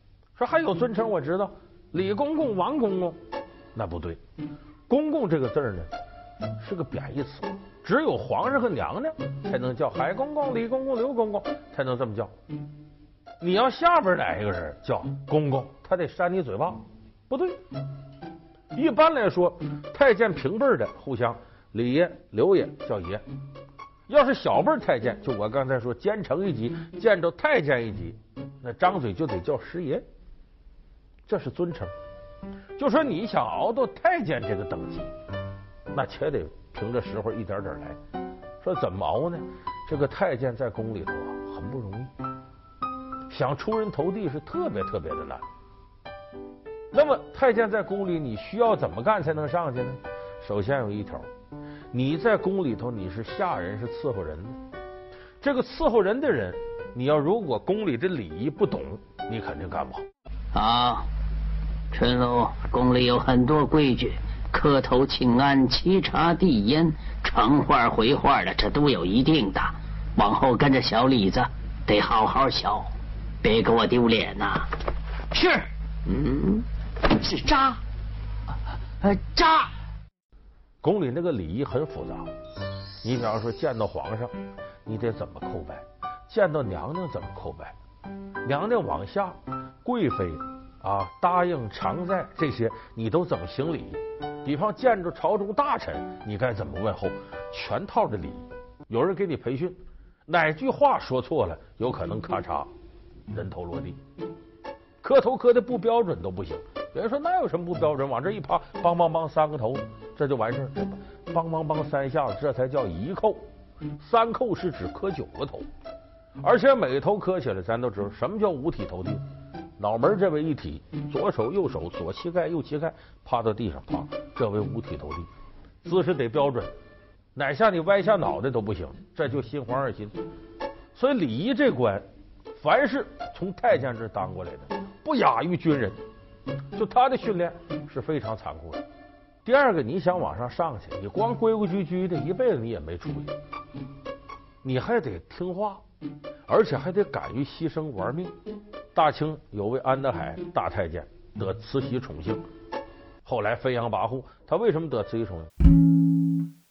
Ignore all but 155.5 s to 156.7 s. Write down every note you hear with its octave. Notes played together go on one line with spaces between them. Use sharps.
E3 C#4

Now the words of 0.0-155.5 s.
说还有尊称，我知道李公公、王公公，那不对，公公这个字呢是个贬义词，只有皇上和娘娘才能叫海公公、李公公、刘公公才能这么叫。你要下边哪一个人叫公公，他得扇你嘴巴，不对。一般来说，太监平辈的互相李爷、刘爷叫爷；要是小辈太监，就我刚才说监丞一级，见着太监一级，那张嘴就得叫师爷，这是尊称。就说你想熬到太监这个等级，那且得凭着时候一点点来。说怎么熬呢？这个太监在宫里头啊，很不容易，想出人头地是特别特别的难。那么太监在宫里，你需要怎么干才能上去呢？首先有一条，你在宫里头你是下人，是伺候人的。这个伺候人的人，你要如果宫里的礼仪不懂，你肯定干不好。啊。陈龙，宫里有很多规矩，磕头请安、沏茶递烟、传话回话的，这都有一定的。往后跟着小李子，得好好学，别给我丢脸呐！是，嗯，是渣，呃渣。宫里那个礼仪很复杂，你比方说见到皇上，你得怎么叩拜；见到娘娘怎么叩拜，娘娘往下，贵妃啊答应常在这些，你都怎么行礼？比方见着朝中大臣，你该怎么问候？全套的礼仪，有人给你培训。哪句话说错了，有可能咔嚓人头落地，磕头磕的不标准都不行。有人说那有什么不标准？往这一趴，梆梆梆三个头，这就完事儿。梆梆梆三下子，这才叫一叩。三叩是指磕九个头，而且每个头磕起来，咱都知道什么叫五体投地。脑门这为一体，左手右手，左膝盖右膝盖趴到地上，趴，这为五体投地，姿势得标准。哪下你歪下脑袋都不行，这就心慌二心。所以礼仪这关，凡是从太监这当过来的，不亚于军人。就他的训练是非常残酷的。第二个，你想往上上去，你光规规矩矩的，一辈子你也没出息。你还得听话，而且还得敢于牺牲玩命。大清有位安德海大太监得慈禧宠幸，后来飞扬跋扈。他为什么得慈禧宠幸？